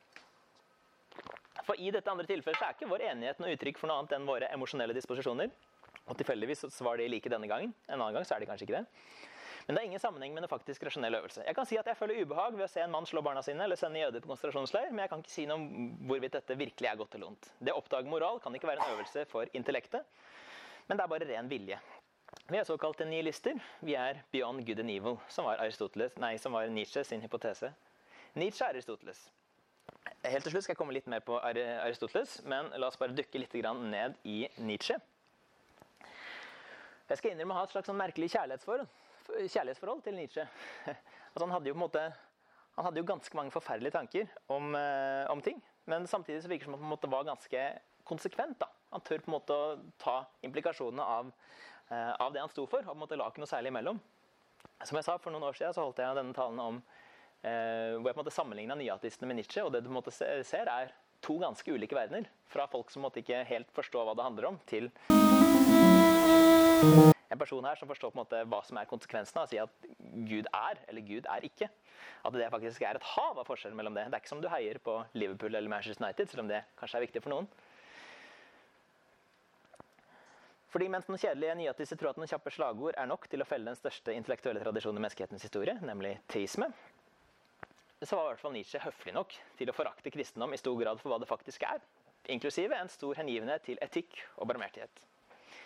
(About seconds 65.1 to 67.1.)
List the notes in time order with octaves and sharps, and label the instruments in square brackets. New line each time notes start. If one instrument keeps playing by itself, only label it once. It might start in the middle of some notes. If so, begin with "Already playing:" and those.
Already playing: [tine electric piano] G#3 A3 C4 [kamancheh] D#4
[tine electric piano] C4
[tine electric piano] C#4 [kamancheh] E4
[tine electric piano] C4
[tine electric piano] A3 [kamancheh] E4
[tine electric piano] F#3
[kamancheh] E4
[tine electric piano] D#3 [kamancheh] D#4
[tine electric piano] E3
D#3